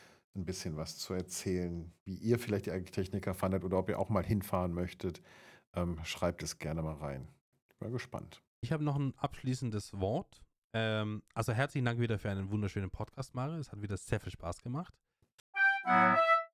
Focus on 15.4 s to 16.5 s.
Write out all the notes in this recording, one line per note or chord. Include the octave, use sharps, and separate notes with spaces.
G5
A2 F#3 B3 E4 F#5
E5